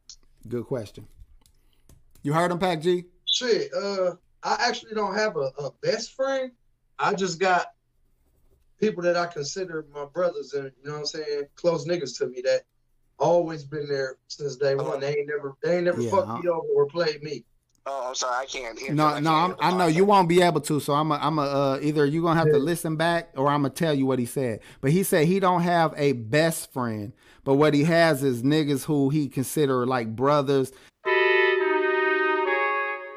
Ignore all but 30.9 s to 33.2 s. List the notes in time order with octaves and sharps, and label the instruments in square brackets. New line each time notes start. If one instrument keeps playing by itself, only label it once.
[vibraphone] F#4 G4 [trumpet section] A4 D#5 B5
[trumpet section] D#4
G#4 C#5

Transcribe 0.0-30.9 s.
Good question. You heard him, Pac G? Shit, uh, I actually don't have a, a best friend. I just got people that I consider my brothers and you know what I'm saying, close niggas to me that always been there since day one. They ain't never they ain't never Yeah, fucked huh? me over or played me. Oh, I'm sorry, I can't hear. No, I no, can't I'm, hear I know you won't be able to. So I'm, a, I'm a, uh, either you gonna have to listen back, or I'm gonna tell you what he said. But he said he don't have a best friend, but what he has is niggas who he consider like brothers,